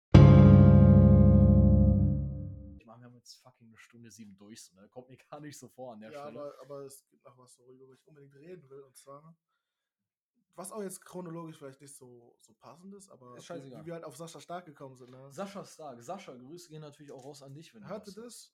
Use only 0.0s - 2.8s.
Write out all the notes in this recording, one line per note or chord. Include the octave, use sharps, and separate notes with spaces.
C#2 G2 C#3 F3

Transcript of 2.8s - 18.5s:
Ich meine, wir haben jetzt fucking eine Stunde sieben durch, so, ne? Kommt mir gar nicht so vor an der ja, Stelle. aber, aber es gibt noch was, worüber ich unbedingt reden will. Und zwar, was auch jetzt chronologisch vielleicht nicht so, so passend ist, aber Ist scheißegal. wie wir halt auf Sascha Stark gekommen sind. Ne? Sascha Stark. Sascha, Grüße gehen natürlich auch raus an dich, wenn du Hörte das das?